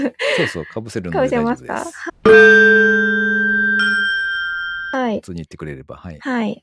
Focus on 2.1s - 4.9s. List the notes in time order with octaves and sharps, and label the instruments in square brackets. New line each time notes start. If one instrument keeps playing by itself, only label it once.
[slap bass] G#3 [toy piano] A4 [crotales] F6 G6
[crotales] F6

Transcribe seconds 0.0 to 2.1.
そうそう、かぶせるのかぶで大丈夫せますか？